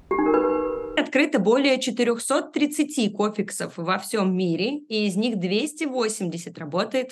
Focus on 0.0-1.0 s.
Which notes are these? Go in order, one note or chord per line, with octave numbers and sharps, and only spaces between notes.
G4
D#4
A#4
B4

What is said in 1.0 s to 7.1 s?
открыто более 430 Cofix ов во всем мире, и из них 280 работает